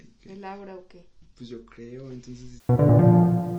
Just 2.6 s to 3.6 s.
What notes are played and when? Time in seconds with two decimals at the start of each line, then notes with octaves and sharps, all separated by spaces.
2.69 B2
2.79 D3
2.89 A#2
2.99 F3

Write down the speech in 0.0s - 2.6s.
¿El aura o qué? Pues yo creo, entonces...